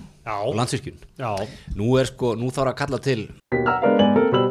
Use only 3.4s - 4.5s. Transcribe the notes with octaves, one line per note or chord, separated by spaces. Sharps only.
D#2 B2 B6
F#5 A#5 E6 F6
G#3 B3 D4 A#4 B4 F5
G#2 B3 D5 G#5 F#7
A#3 C4 A4 A#4
B2 G3 C5 B5 E6 F#7